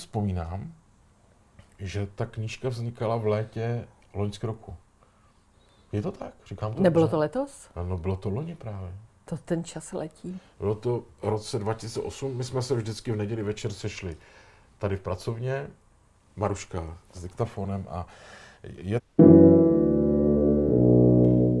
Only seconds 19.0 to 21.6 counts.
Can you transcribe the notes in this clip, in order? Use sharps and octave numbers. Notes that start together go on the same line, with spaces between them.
F#2 E3
D2
B1